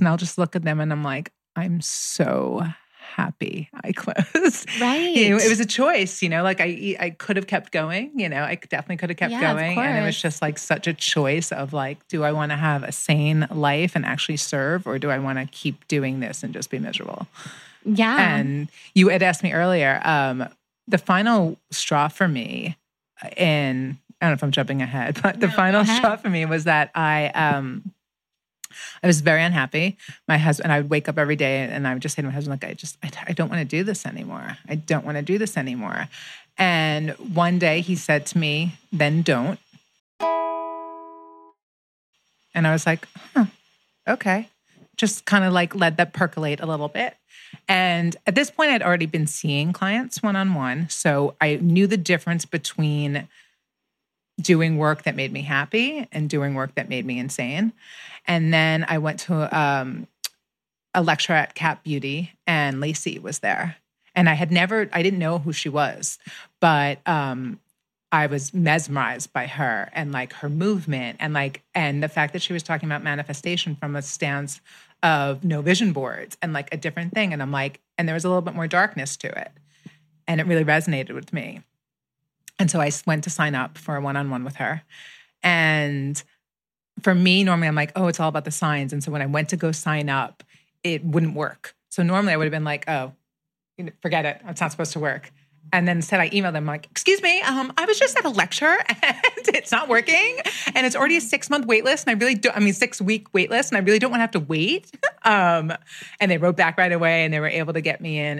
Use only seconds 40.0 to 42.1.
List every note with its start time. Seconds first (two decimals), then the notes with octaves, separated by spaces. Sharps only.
40.20 E4 G#4